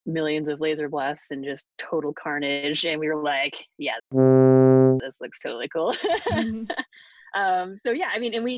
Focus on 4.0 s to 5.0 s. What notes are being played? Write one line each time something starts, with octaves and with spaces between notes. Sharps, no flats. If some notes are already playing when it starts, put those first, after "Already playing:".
C3